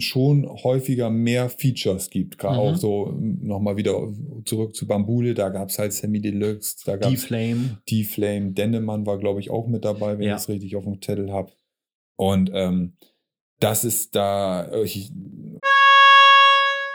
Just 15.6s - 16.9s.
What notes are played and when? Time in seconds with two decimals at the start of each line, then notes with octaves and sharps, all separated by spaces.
15.64 C#5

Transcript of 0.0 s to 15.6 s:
schon häufiger mehr Features gibt. Gerade Mhm. auch so nochmal wieder zurück zu Bambule, da gab es halt Sammy Deluxe, da gab es D-Flame. D-Flame, Dennemann war, glaube ich, auch mit dabei, wenn Ja. ich es richtig auf dem Zettel habe. Und ähm, das ist da, ich,